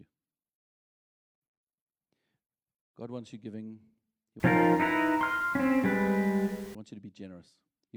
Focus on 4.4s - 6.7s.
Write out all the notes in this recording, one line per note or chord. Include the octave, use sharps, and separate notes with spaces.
F3 C#4 D#4 F4 A#4
D#4 E4 B4 A#5
C6 F6
C4 C#4
G3 G#3 B4